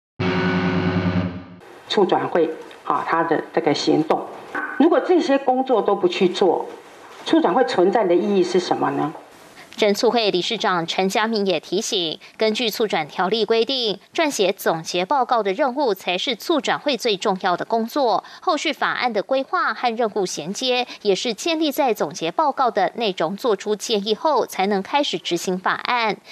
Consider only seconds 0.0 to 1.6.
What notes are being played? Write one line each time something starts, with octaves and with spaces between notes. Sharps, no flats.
F2 F#3